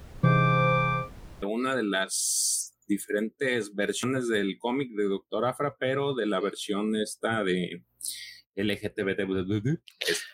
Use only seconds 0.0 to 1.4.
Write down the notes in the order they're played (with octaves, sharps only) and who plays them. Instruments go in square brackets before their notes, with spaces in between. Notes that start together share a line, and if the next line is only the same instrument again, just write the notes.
[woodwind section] G#2 C5 D6 [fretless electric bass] C3 E3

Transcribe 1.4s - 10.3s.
una de las diferentes versiones del cómic de Doctor Afra, pero de la versión esta de LGTB.